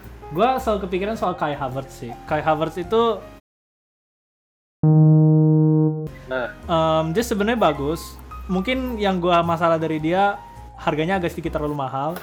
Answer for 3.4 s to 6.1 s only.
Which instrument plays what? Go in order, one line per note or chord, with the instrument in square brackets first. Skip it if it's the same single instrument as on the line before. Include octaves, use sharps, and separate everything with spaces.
[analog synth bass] D#3